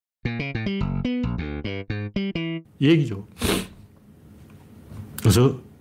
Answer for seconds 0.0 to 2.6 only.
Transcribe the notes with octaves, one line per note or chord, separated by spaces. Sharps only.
A#2
C#3
A2
G3
F#1
B3
A#1
D2
G2
G#2
G3
E3